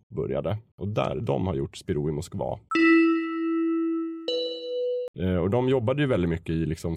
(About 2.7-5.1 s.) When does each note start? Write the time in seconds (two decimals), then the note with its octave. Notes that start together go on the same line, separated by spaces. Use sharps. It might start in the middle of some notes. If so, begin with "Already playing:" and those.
2.71 E4 E6
4.28 B4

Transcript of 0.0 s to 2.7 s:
började. Och där, de har gjort Spiro i Moskva.